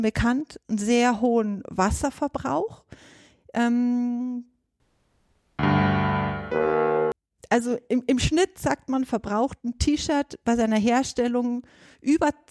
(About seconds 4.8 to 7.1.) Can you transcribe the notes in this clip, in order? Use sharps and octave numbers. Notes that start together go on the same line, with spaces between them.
D2 G2
D#2 B4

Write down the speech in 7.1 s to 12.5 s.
also im, im Schnitt sagt man, verbraucht ein T-Shirt bei seiner Herstellung über,